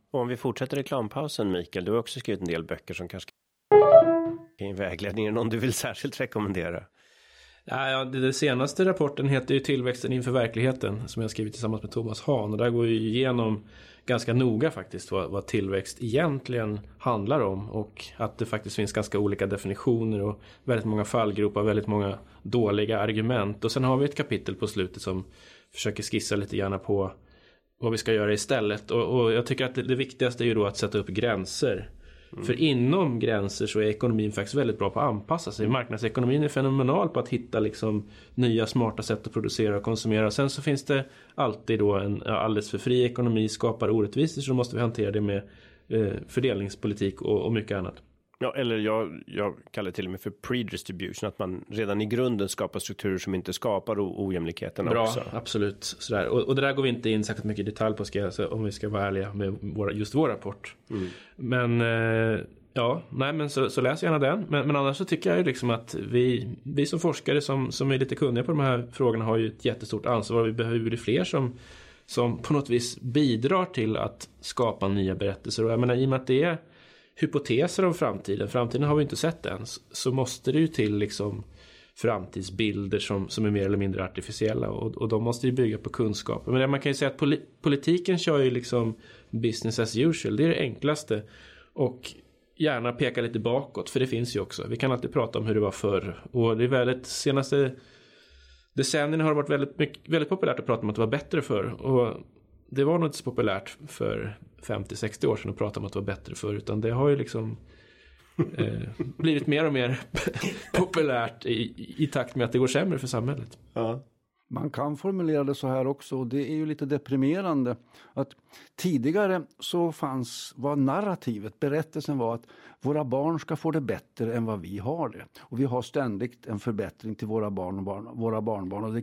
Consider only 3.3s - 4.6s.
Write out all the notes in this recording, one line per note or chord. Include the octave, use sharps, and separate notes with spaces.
G#4
D5
E5
E4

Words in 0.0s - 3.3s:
Och om vi fortsätter reklampausen Mikael, du har också skrivit en del böcker som kanske